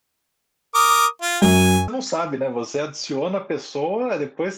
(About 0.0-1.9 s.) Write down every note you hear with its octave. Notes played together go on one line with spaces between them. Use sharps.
A#4 D6 D#6
F4
F#2 G#5